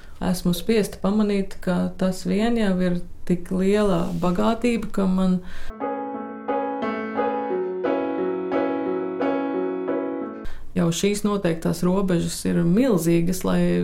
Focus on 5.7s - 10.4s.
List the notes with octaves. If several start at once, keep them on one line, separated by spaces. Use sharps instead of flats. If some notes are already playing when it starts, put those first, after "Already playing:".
Already playing: A3
C#4 G#4 B4
A3
C#4 G#4 B4
A3
C#4 G#4 B4
F#3
C#4 E4 B4
F#3
C#4 E4 B4
F#3
C#4 E4 B4
F#3
C#4 E4 B4
A3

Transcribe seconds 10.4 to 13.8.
jau šīs noteiktās robežas ir milzīgas, lai